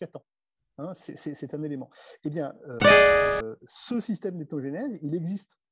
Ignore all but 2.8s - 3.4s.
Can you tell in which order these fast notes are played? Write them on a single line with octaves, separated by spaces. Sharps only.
F#5 D5 D#5 G#4